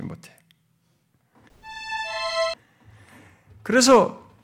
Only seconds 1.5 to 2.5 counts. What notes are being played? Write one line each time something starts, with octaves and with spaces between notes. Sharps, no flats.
A5
E5 C6 C7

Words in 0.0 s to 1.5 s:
못해요.